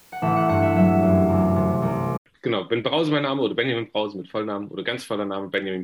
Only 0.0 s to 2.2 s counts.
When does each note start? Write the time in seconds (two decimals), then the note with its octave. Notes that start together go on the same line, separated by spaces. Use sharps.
0.12 F#5
0.22 A1 E5
0.36 F#5
0.49 G2 F#5
0.62 E5
0.75 F#3 E5
1.03 F#2
1.29 C2
1.56 C3
1.82 C2